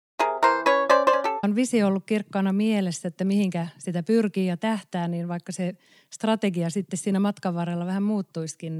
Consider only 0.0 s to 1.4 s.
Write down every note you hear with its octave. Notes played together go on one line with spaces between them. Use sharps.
C3 G#4 A#4
E3 A#4 C5
C#4 B4 C#5
C#4 C5 D5
C5 D5
C#4
G4 A4